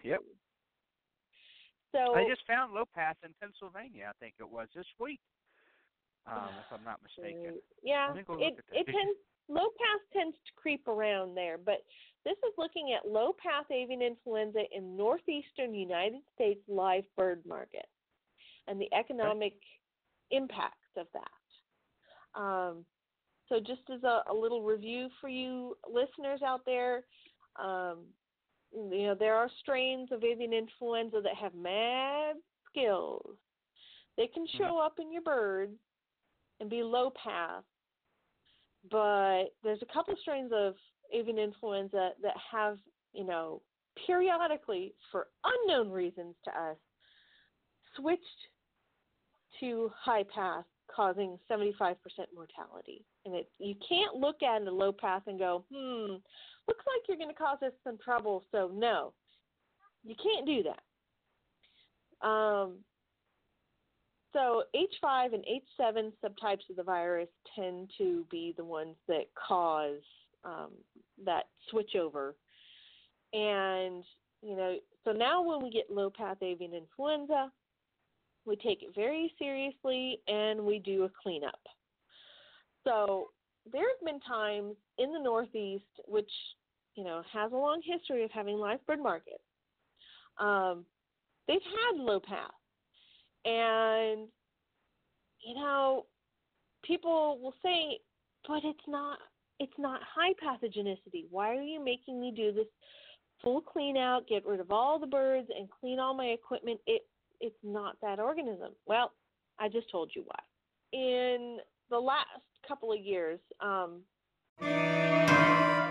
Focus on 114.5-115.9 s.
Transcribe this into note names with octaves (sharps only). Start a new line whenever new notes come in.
E3 D4 D#4 D5 D6
C5 D5 F5 B5